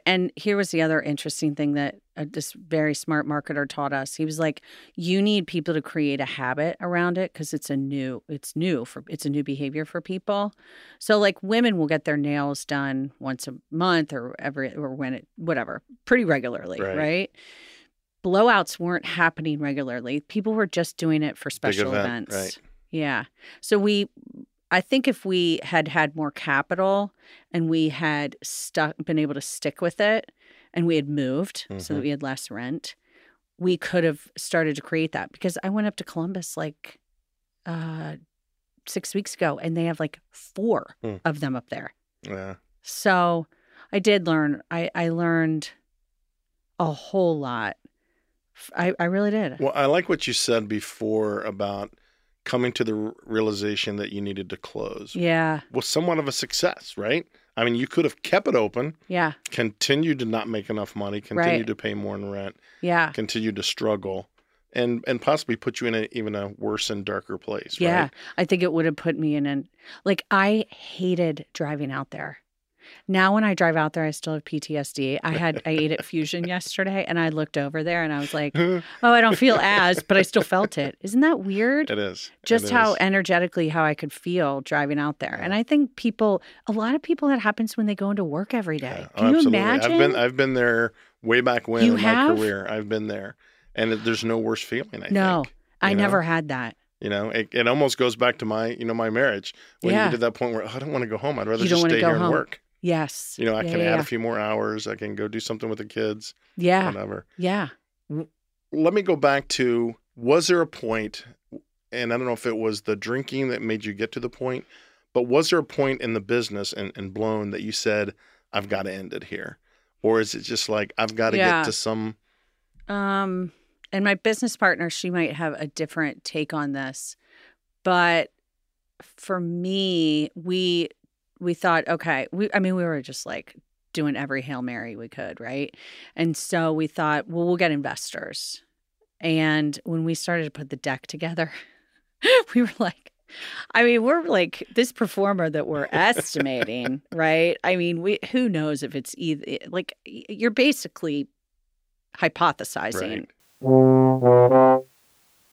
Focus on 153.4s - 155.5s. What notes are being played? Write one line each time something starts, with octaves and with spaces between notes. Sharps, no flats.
C3
B2
C3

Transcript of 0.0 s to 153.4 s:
And here was the other interesting thing that uh, this very smart marketer taught us. He was like, "You need people to create a habit around it because it's a new, it's new for, it's a new behavior for people. So like women will get their nails done once a month or every or when it whatever, pretty regularly, Right. right? Blowouts weren't happening regularly. People were just doing it for special event, events. right. Yeah. So we I think if we had had more capital and we had stuck been able to stick with it and we had moved so Mhm. that we had less rent, we could have started to create that because I went up to Columbus like uh 6 weeks ago and they have like 4 Hmm. of them up there. Yeah. So I did learn. I, I learned a whole lot. I I really did. Well, I like what you said before about coming to the realization that you needed to close. Yeah. Was somewhat of a success, right? I mean, you could have kept it open, Yeah. continued to not make enough money, continued Right. to pay more in rent, Yeah. continued to struggle, and and possibly put you in a even a worse and darker place. Yeah. right? I think it would have put me in an like I hated driving out there. Now when I drive out there, I still have PTSD. I had I ate at Fusion yesterday, and I looked over there, and I was like, "Oh, I don't feel as," but I still felt it. Isn't that weird? It is. Just It how is. energetically how I could feel driving out there, and I think people, a lot of people, that happens when they go into work every day. Yeah, Can you absolutely. imagine? I've been I've been there way back when You in have? my career. I've been there, and it- there's no worse feeling. I no, think. I know? never had that. You know, it, it almost goes back to my you know my marriage when Yeah. you get to that point where "Oh, I don't want to go home. I'd rather You just stay here home. and work. Yes. You know, I yeah, can yeah, add yeah. a few more hours. I can go do something with the kids. Yeah, Whatever. yeah. let me go back to was there a point and i don't know if it was the drinking that made you get to the point but was there a point in the business and, and blown that you said i've got to end it here or is it just like i've got to get to some Um, and my business partner, she might have a different take on this, but for me, we we thought, okay, we I mean, we were just like doing every hail mary we could, right? And so we thought, well, we'll get investors. And when we started to put the deck together, we were like, I mean, we're like this pro forma that we're estimating, right? I mean, we who knows if it's either like you're basically hypothesizing Right.